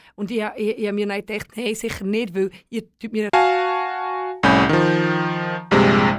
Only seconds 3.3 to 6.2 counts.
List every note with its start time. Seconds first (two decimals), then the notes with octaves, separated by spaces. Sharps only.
3.33 F#4 F5 G#5 A5
4.43 C2 A2 C#4 G#5 B5 G6
4.69 D#3 F3
5.71 A#1 G2 C3 G#3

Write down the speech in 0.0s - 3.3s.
und ich, ich, ich habe mir gedacht, nein, sicher nicht, weil ihr tut mir ja